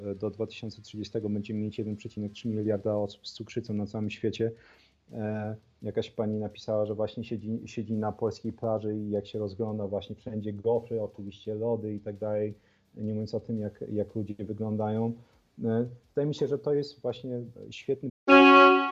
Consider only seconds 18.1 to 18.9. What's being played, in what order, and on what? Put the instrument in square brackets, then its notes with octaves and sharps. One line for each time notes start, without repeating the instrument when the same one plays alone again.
[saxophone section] C#4 [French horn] F#4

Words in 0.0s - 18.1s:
do 2030 będziemy mieć 1,3 miliarda osób z cukrzycą na całym świecie. E, jakaś pani napisała, że właśnie siedzi, siedzi na polskiej plaży i jak się rozgląda, właśnie wszędzie gofry, oczywiście lody i tak dalej, nie mówiąc o tym, jak, jak ludzie wyglądają. E, wydaje mi się, że to jest właśnie świetny